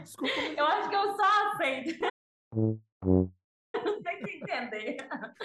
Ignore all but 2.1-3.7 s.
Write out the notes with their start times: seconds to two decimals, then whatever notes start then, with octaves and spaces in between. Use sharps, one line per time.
2.55 A2
3.05 F#2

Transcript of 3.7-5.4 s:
não sei se entender.